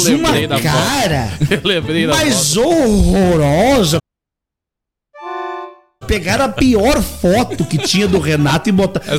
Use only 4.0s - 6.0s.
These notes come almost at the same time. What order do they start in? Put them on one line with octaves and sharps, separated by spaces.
D5 A5 F4 F#4